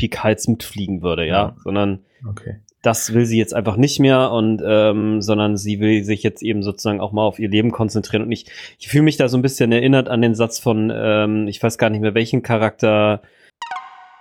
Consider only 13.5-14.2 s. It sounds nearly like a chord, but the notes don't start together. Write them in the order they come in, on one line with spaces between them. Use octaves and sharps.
A#5 D#6 F#5 C6